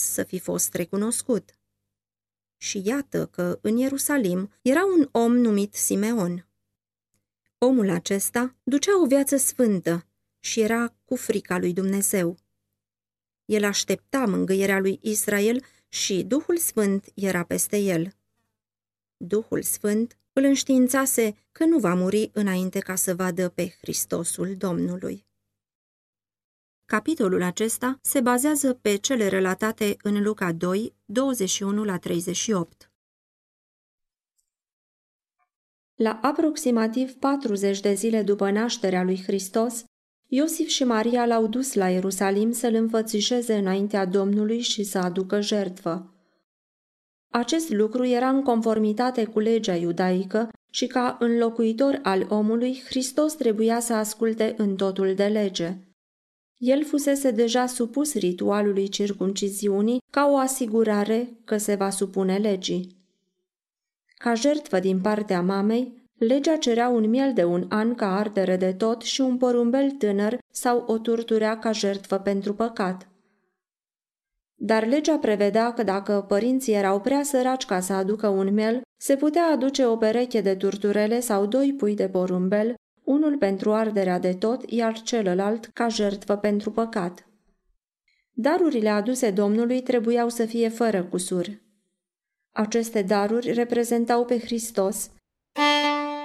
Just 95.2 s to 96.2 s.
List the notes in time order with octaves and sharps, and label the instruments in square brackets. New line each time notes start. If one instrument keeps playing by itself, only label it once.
[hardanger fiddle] D4